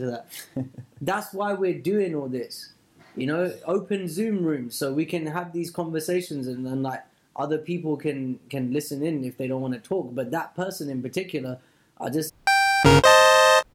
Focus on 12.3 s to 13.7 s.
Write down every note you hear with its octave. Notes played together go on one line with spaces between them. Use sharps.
G5
G1 C#3 A#4
C5 D#5 A5